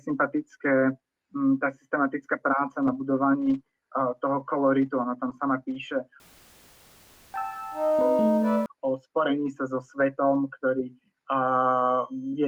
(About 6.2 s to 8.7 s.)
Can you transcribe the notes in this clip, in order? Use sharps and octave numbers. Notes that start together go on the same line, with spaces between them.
G5 A5 E6
D#4
C4 B4
A3
B4 D5 E5